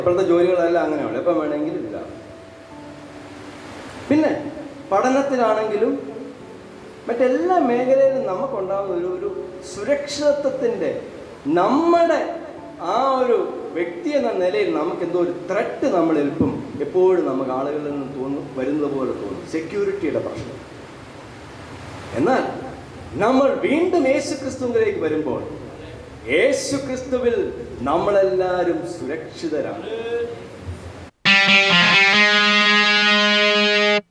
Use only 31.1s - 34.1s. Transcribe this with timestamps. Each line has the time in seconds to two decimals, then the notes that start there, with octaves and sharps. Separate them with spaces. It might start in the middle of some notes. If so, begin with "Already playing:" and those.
31.27 G3
31.49 G3
31.70 F3
31.82 G#3
31.92 G3
32.14 G#3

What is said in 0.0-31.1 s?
ഇപ്പോഴത്തെ ജോലികളെല്ലാം അങ്ങനെയാണ്. എപ്പം വേണമെങ്കിലും ഇല്ല. പിന്നെ പഠനത്തിലാണെങ്കിലും മറ്റെല്ലാ മേഖലയിലും നമുക്കുണ്ടാകുന്ന ഒരു ഒരു സുരക്ഷിതത്വത്തിന്റെ നമ്മുടെ ആ ഒരു വ്യക്തി എന്ന നിലയിൽ നമുക്ക് എന്തോ ഒരു ത്രെട്ട് നമ്മൾ എളുപ്പം എപ്പോഴും നമുക്ക് ആളുകളിൽ നിന്ന് തോന്നും വരുന്നത് പോലെ തോന്നും. സെക്യൂരിറ്റിയുടെ പ്രശ്നം. എന്നാൽ നമ്മൾ വീണ്ടും യേശു ക്രിസ്തുവിലേക്ക് വരുമ്പോൾ യേശു ക്രിസ്തുവിൽ നമ്മളെല്ലാവരും സുരക്ഷിതരാണ്.